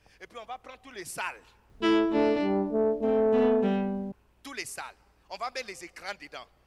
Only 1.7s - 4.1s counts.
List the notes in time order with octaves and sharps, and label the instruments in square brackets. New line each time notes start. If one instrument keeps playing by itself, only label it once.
[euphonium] A3 [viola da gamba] E4
[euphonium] A3 [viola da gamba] D4
[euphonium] G3
A3
[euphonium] A3 [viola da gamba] C4
[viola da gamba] B3
G3